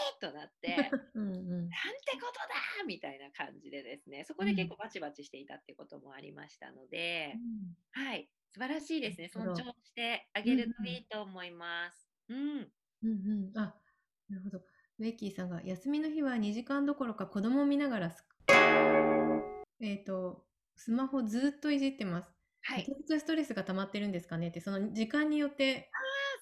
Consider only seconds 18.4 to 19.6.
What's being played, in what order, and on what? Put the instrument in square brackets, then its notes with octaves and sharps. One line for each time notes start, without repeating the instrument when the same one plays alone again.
[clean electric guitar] D#2 C#5 [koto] F#4 G#4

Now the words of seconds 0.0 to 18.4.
となって うんうんなんてことだみたいな感じでですねそこで結構バチバチしていたっていうこともありましたので、はい素晴らしいですね尊重してあげるといいと思います。うん、うんうん。あ、なるほど。ウェッキーさんが、休みの日は2時間どころか子供を見ながらス、